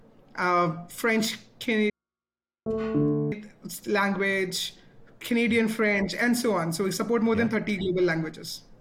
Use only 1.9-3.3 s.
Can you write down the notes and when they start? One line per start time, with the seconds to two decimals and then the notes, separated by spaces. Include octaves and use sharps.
2.66 A3
2.94 D3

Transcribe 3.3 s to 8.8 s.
language, Canadian French, and so on. So we support more yeah. than 30 global languages.